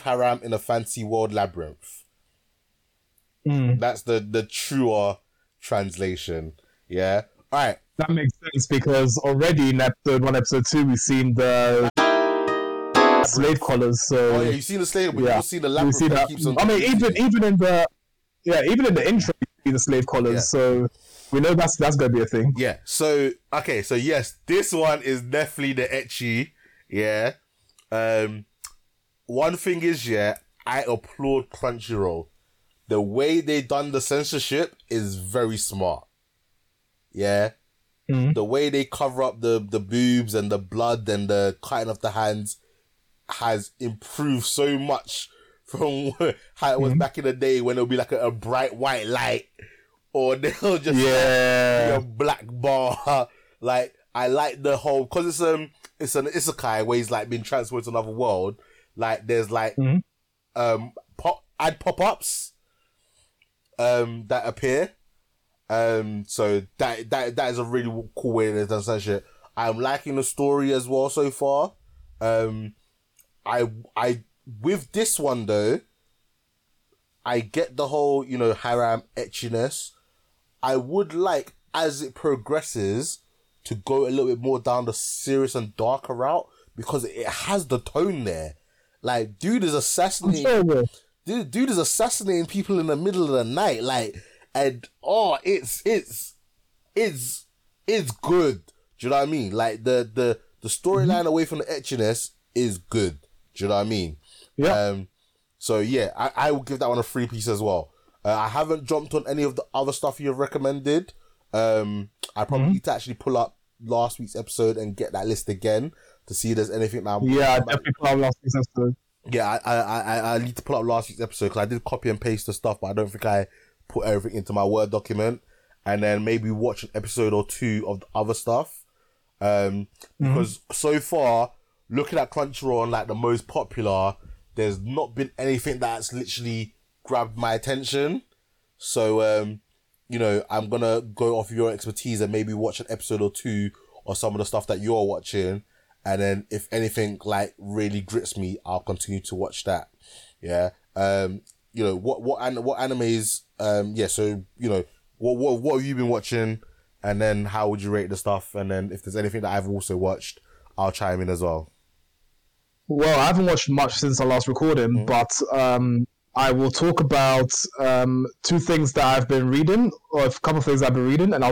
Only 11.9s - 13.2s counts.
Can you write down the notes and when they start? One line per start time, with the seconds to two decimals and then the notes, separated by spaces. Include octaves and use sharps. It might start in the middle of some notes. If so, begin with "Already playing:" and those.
11.97 A#3 D#4 E4 G4 D#5 G5
12.47 D#5
12.95 B3 C4 D4 E4 F#4 G#4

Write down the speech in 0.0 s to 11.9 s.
harem in a fancy world labyrinth. Mm. That's the the truer translation. Yeah. All right. That makes sense because already in episode one, episode two, we've seen the